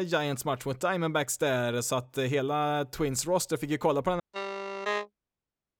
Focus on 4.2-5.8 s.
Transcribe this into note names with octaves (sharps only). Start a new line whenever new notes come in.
G3
G#3